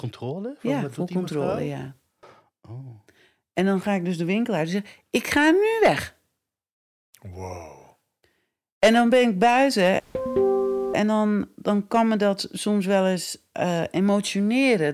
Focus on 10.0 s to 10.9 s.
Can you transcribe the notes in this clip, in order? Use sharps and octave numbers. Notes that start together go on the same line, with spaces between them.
C5
B3
G4